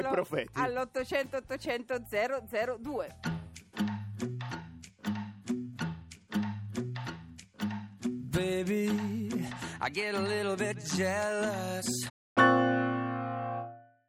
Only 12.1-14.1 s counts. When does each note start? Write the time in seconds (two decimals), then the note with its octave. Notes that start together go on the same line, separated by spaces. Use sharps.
12.37 A#2 C4 C#6 F#6 A6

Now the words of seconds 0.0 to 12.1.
e profeti all'800 800 002 Baby, I get a little bit jealous,